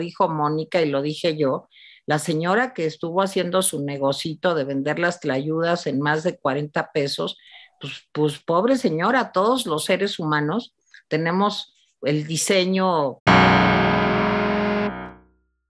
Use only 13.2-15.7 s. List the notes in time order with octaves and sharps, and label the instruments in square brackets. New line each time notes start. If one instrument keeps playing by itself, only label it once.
[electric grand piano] B1 F#2 [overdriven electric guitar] G#3 F#4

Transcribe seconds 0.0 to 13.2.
dijo Mónica y lo dije yo. La señora que estuvo haciendo su negocito de vender las tlayudas en más de 40 pesos, pues, pues pobre señora, todos los seres humanos tenemos el diseño